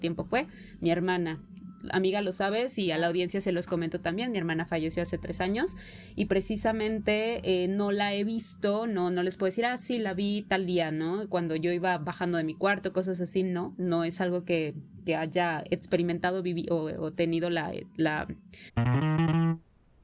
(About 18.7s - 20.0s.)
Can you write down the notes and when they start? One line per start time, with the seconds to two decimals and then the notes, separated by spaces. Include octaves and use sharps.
18.77 A#2
18.86 B2
18.94 C#3
19.01 D#3
19.18 E3
19.28 D#3
19.33 E3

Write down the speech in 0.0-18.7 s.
tiempo fue, mi hermana amiga lo sabes y a la audiencia se los comento también. Mi hermana falleció hace tres años y precisamente eh, no la he visto, no, no les puedo decir, ah, sí, la vi tal día, ¿no? Cuando yo iba bajando de mi cuarto, cosas así, no, no es algo que, que haya experimentado o, o tenido la, la